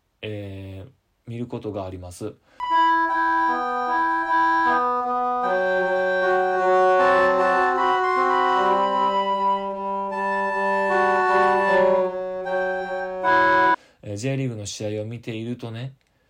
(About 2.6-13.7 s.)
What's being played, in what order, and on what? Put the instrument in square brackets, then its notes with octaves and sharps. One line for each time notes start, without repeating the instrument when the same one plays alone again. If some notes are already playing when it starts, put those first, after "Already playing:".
Already playing: [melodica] B5
E4
E4 G5
B3
E4
E4
B3
B3
F#3 G5
F#3
F#4
F#3
C4 A5
F#4 A5
F#4 B5
C6
C4
B5
G3
G3
G3
G3
G3 A5
G3
F#4
G3
F#3
F#3
F#3 G5
F#3
E4 F#5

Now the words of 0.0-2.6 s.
えー、見ることがあります、